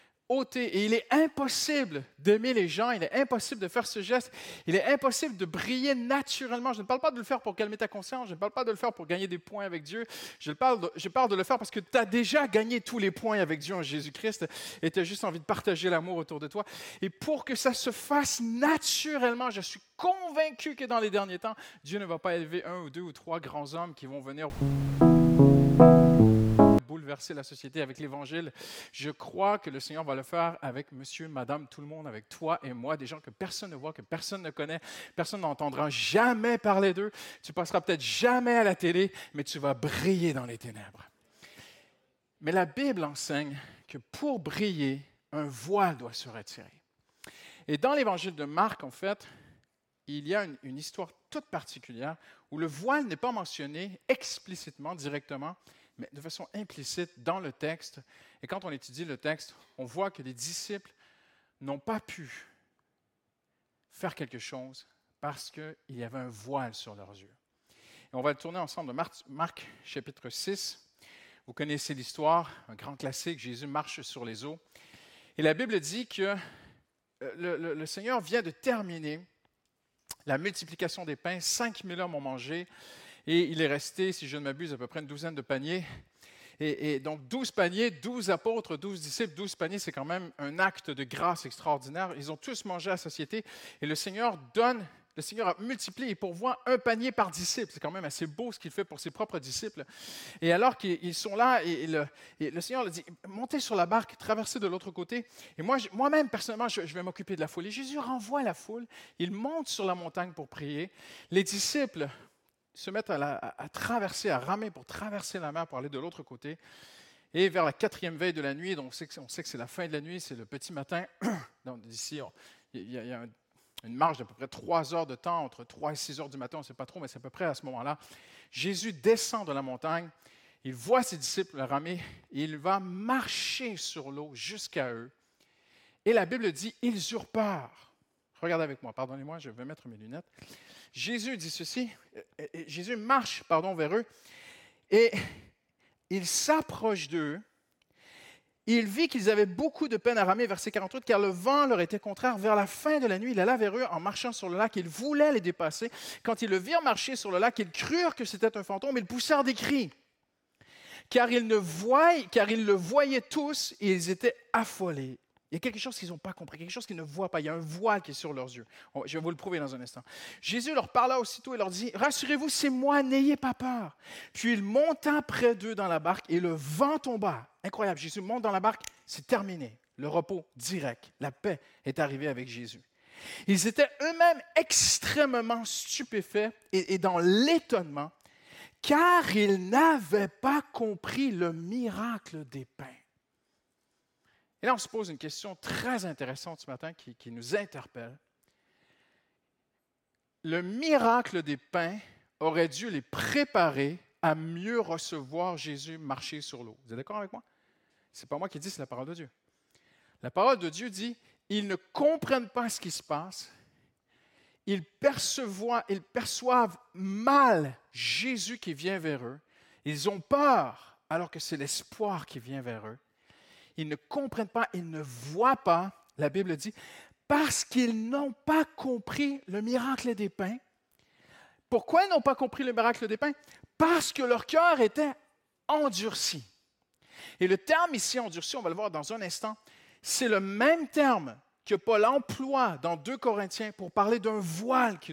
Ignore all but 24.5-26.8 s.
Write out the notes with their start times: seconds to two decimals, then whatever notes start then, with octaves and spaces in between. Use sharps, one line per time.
24.61 C#3
25.01 E3 B3 E4
25.40 C#3
25.80 E3 B3 E4
26.20 A2
26.59 G#3 C#4 E4